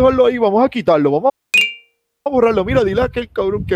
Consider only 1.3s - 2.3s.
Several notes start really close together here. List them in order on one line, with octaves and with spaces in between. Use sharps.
D#7 F7 D7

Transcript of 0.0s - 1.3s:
dejarlo ahí, vamos a quitarlo, vamos